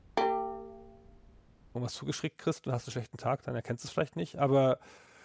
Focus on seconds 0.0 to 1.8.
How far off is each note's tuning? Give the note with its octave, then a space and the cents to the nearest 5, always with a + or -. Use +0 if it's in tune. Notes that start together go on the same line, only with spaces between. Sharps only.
A#3 -45 G4 +0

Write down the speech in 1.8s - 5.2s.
irgendwas zugeschickt kriegst und hast einen schlechten Tag, dann erkennst du es vielleicht nicht. Aber